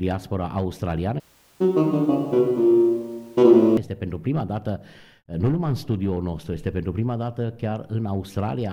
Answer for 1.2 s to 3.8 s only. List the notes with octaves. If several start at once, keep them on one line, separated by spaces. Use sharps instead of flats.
F#3
D#3
D3
C#3
B2
A#2
B2
A#2
A2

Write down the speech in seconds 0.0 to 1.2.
diaspora australiană,